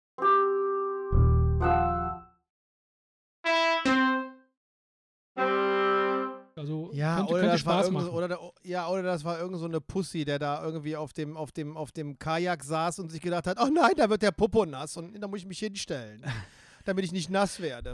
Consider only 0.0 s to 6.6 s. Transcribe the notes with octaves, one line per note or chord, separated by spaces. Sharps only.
C4 G4
D#1
F3 F#5 E6
E4
C4 C5
G3 C4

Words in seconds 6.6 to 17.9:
Also Ja, könnte, oder, könnte das war Spaß machen. oder, da- ja, oder das war irgend so eine Pussy, der da irgendwie auf dem, auf, dem, auf dem Kajak saß und sich gedacht hat, oh nein, da wird der Popo nass und da muss ich mich hinstellen, damit ich nicht nass werde.